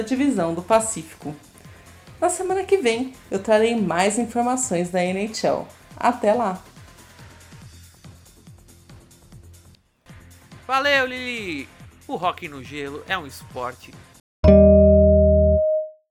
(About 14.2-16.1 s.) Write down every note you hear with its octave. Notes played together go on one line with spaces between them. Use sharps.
D#2 G3 D#5